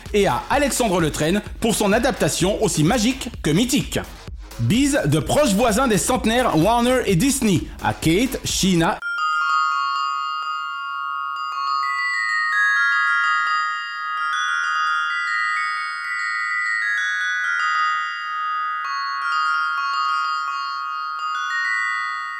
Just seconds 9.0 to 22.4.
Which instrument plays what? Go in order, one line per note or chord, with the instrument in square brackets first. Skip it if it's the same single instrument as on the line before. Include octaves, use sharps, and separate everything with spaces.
[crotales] F6
D#6
F6
C#6
D#6
C#6
D#6
D#6
D#6
C#6
D#6
B6
B6
A#6
A#6
G#6
F6
D#6
F6
D#6
D#6
F6
F#6
F6
D#6
D#6
F6
B6
A#6
B6
C#7
C#7
B6
A#6
B6
B6
A#6
G#6
F#6
F#6
F6
D#6
D#6
C#6
F6
D#6
F6
D#6
C#6
D#6
D#6
F6
D#6
C#6
D#6
F#6
A#6
B6